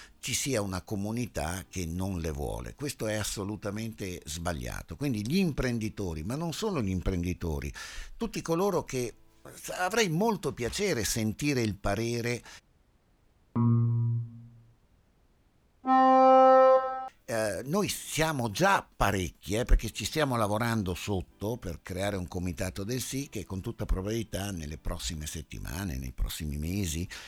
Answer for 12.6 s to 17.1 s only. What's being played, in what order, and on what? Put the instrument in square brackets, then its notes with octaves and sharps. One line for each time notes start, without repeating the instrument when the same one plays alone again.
[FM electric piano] A#2
[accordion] C4